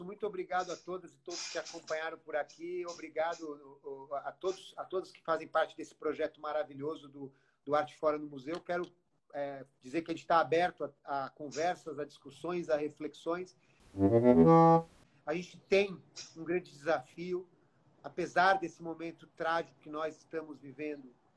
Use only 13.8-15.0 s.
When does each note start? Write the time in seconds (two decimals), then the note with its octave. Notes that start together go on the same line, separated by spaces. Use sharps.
13.96 G2
14.08 A#2
14.19 B2
14.31 E2
14.42 E3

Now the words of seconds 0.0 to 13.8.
Muito obrigado a todas e todos que acompanharam por aqui. Obrigado a todos, a todos que fazem parte desse projeto maravilhoso do, do Arte Fora no Museu. Quero é, dizer que a gente está aberto a, a conversas, a discussões, a reflexões.